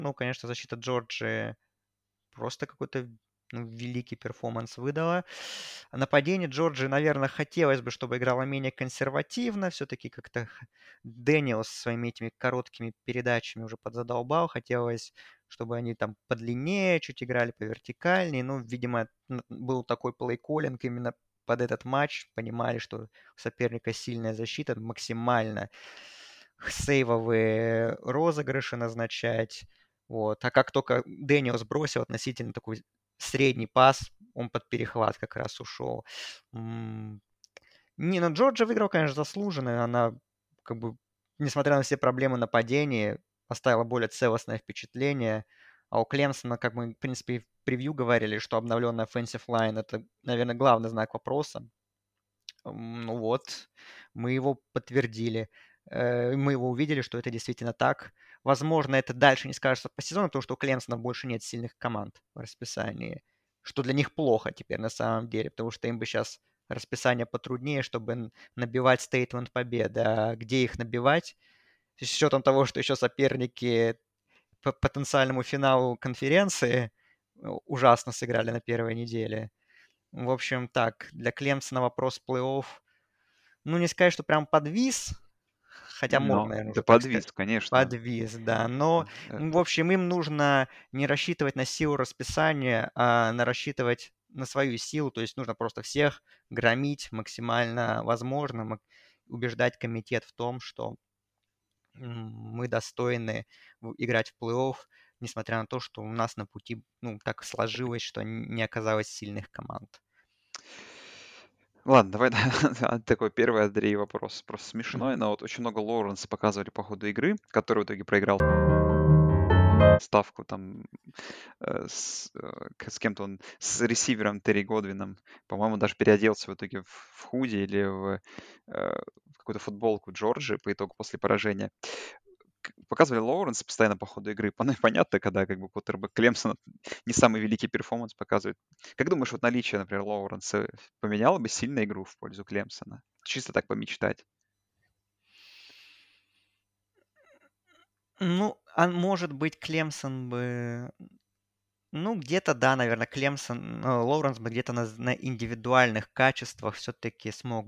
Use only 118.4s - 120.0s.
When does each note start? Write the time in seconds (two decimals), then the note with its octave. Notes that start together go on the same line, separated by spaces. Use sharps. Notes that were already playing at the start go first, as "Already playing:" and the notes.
Already playing: D#2 D#3 A3 G4 C5
118.49 F#3
118.69 D#3
118.89 A3
119.09 D#3
119.29 F#2
119.50 F#2 F#4 A4
119.69 A3
119.80 C5 D#5